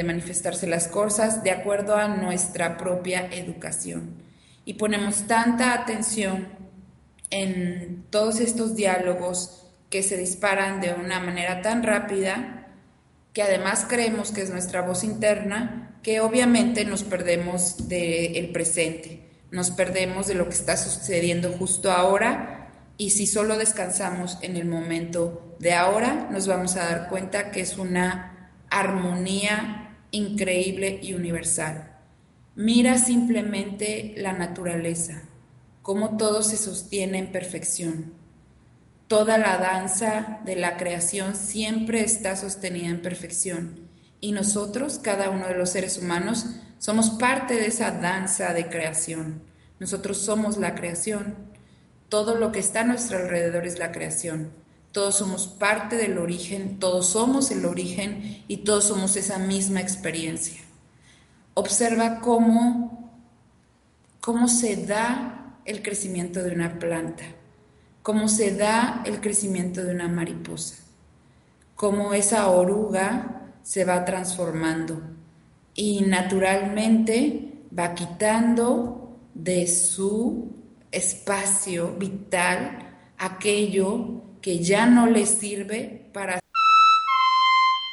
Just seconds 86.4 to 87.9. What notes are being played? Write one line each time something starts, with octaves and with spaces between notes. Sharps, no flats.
E6
C6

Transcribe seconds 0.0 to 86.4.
de manifestarse las cosas, de acuerdo a nuestra propia educación. Y ponemos tanta atención en todos estos diálogos que se disparan de una manera tan rápida que además creemos que es nuestra voz interna, que obviamente nos perdemos del presente, nos perdemos de lo que está sucediendo justo ahora y si solo descansamos en el momento de ahora, nos vamos a dar cuenta que es una armonía increíble y universal. Mira simplemente la naturaleza, cómo todo se sostiene en perfección Toda la danza de la creación siempre está sostenida en perfección y nosotros, cada uno de los seres humanos, somos parte de esa danza de creación. Nosotros somos la creación. Todo lo que está a nuestro alrededor es la creación. Todos somos parte del origen, todos somos el origen y todos somos esa misma experiencia. Observa cómo, cómo se da el crecimiento de una planta cómo se da el crecimiento de una mariposa, cómo esa oruga se va transformando y naturalmente va quitando de su espacio vital aquello que ya no le sirve para